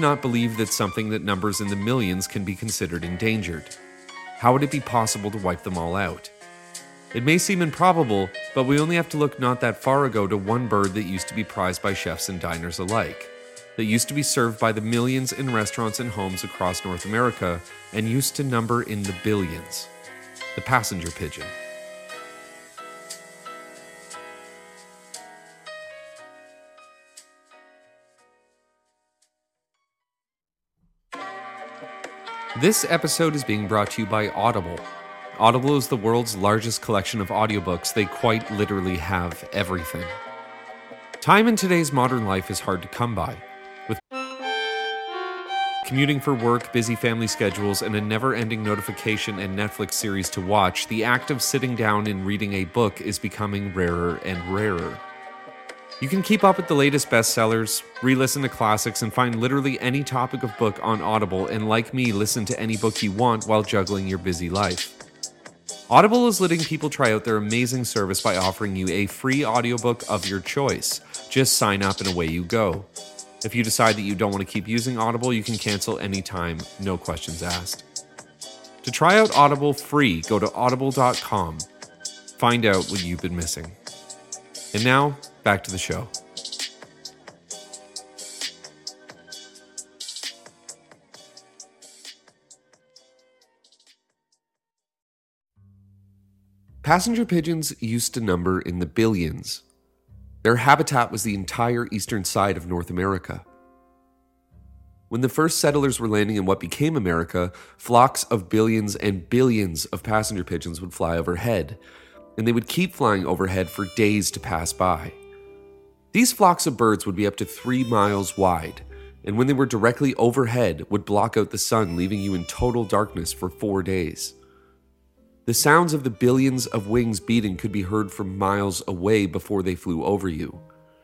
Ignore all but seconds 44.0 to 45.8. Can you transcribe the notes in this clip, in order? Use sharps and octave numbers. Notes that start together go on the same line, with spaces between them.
C4 E6
A4 G5
F4 F#4
G5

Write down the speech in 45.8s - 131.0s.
commuting for work, busy family schedules, and a never ending notification and Netflix series to watch, the act of sitting down and reading a book is becoming rarer and rarer. You can keep up with the latest bestsellers, re listen to classics, and find literally any topic of book on Audible, and like me, listen to any book you want while juggling your busy life. Audible is letting people try out their amazing service by offering you a free audiobook of your choice. Just sign up and away you go. If you decide that you don't want to keep using Audible, you can cancel anytime, no questions asked. To try out Audible free, go to audible.com. Find out what you've been missing. And now, back to the show. Passenger pigeons used to number in the billions. Their habitat was the entire eastern side of North America. When the first settlers were landing in what became America, flocks of billions and billions of passenger pigeons would fly overhead, and they would keep flying overhead for days to pass by. These flocks of birds would be up to three miles wide, and when they were directly overhead, would block out the sun, leaving you in total darkness for four days. The sounds of the billions of wings beating could be heard from miles away before they flew over you.